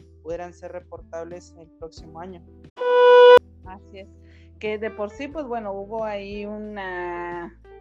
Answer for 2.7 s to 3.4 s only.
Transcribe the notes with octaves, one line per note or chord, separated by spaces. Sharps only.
B4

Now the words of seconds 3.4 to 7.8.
Así es. Que de por sí, pues bueno, hubo ahí una